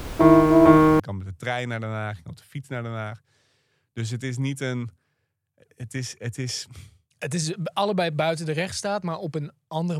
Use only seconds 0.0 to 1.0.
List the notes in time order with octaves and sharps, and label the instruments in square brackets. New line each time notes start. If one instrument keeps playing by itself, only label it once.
[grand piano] D#3 [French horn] E4
[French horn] E4
[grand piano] D#3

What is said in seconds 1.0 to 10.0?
kan met de trein naar Den Haag. Je kan op de fiets naar Den Haag. Dus het is niet een... Het is... Het is Het is allebei buiten de rechtsstaat, maar op een andere